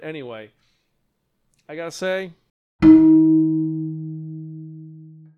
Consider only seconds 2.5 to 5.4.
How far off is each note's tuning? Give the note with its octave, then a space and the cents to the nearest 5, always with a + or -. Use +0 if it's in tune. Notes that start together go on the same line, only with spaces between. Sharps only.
D#3 +15 D#4 +35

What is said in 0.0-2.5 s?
anyway, I gotta say,